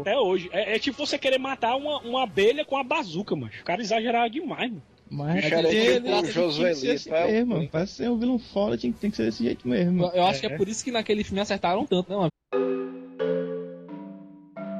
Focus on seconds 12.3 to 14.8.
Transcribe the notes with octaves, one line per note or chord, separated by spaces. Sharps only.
F3 C4 G4 B4
F3 C4 A4 C5
E3 G3 D4
E3 G3 D4